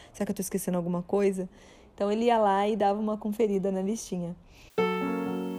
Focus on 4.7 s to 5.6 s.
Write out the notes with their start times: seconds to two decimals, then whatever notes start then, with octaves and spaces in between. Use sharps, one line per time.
4.78 F#3 A4
5.01 A#3 C#4
5.26 F#3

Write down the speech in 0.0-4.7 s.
Será que eu tô esquecendo alguma coisa? Então ele ia lá e dava uma conferida na listinha.